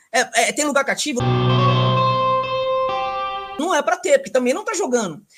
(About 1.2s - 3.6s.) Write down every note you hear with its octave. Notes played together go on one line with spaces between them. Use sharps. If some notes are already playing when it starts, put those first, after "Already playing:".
Already playing: B1 B2 F#3 G4
C5
C#5
C5
C5
C5
G4